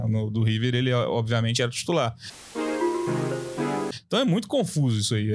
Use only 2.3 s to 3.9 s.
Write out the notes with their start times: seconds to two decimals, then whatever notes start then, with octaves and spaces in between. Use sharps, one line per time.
2.55 A#3 D#4 G4 G#4 C5
2.68 G4
2.81 F4
2.94 F#4
3.07 C3 D#3 G#3 G4
3.31 C5
3.57 D3 G3 B3 E4 G#4